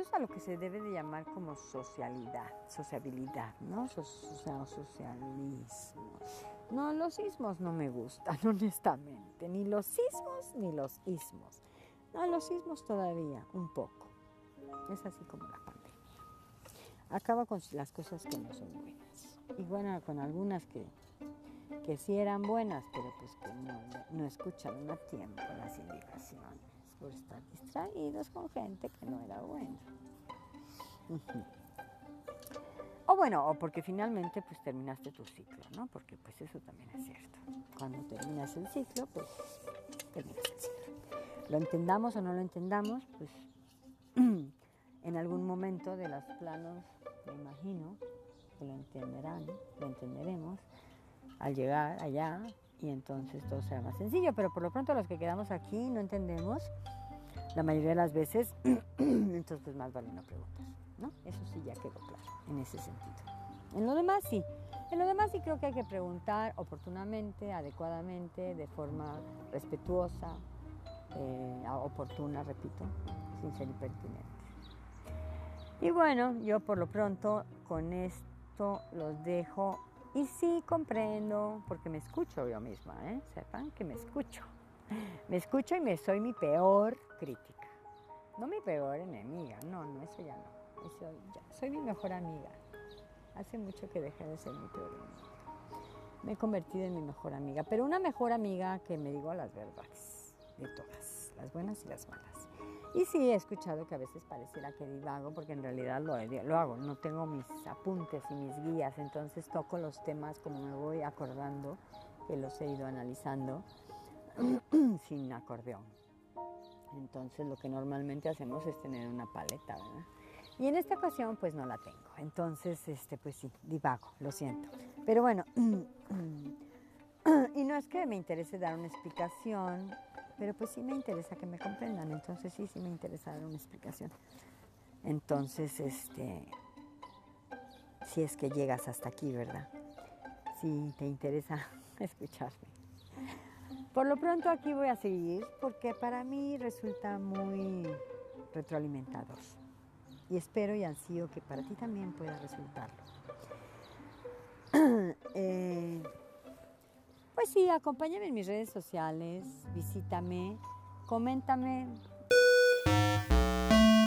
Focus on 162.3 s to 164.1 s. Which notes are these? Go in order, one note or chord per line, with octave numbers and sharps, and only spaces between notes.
B4
G#2
B1
A3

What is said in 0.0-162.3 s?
es a lo que se debe de llamar como socialidad, sociabilidad, ¿no? So- so- socialismo. No, los ismos no me gustan, honestamente. Ni los sismos ni los ismos. No, los sismos todavía, un poco. Es así como la pandemia. Acaba con las cosas que no son buenas. Y bueno, con algunas que, que sí eran buenas, pero pues que no, no escucharon a tiempo las indicaciones por estar distraídos con gente que no era buena. O bueno, o porque finalmente pues terminaste tu ciclo, ¿no? Porque pues eso también es cierto. Cuando terminas el ciclo, pues terminas el ciclo. Lo entendamos o no lo entendamos, pues en algún momento de los planos, me imagino, que lo entenderán, lo entenderemos al llegar allá y entonces todo será más sencillo. Pero por lo pronto los que quedamos aquí no entendemos la mayoría de las veces, entonces pues más vale no preguntar, ¿no? Eso sí ya quedó claro en ese sentido. En lo demás sí, en lo demás sí creo que hay que preguntar oportunamente, adecuadamente, de forma respetuosa, eh, oportuna, repito, sin ser impertinente. Y bueno, yo por lo pronto con los dejo y sí comprendo, porque me escucho yo misma, ¿eh? sepan que me escucho. Me escucho y me soy mi peor crítica. No mi peor enemiga, no, no, eso ya no. Eso ya, soy mi mejor amiga. Hace mucho que dejé de ser mi peor enemiga. Me he convertido en mi mejor amiga, pero una mejor amiga que me digo las verdades, de todas, las buenas y las malas. Y sí, he escuchado que a veces pareciera que divago, porque en realidad lo, lo hago, no tengo mis apuntes y mis guías, entonces toco los temas como me voy acordando, que los he ido analizando sin acordeón. Entonces lo que normalmente hacemos es tener una paleta, ¿verdad? Y en esta ocasión pues no la tengo. Entonces, este, pues sí, divago, lo siento. Pero bueno, y no es que me interese dar una explicación, pero pues sí me interesa que me comprendan. Entonces sí, sí me interesa dar una explicación. Entonces, este, si es que llegas hasta aquí, ¿verdad? Si te interesa escucharme. Por lo pronto aquí voy a seguir porque para mí resulta muy retroalimentador. Y espero y ansío que para ti también pueda resultarlo. eh, pues sí, acompáñame en mis redes sociales, visítame, coméntame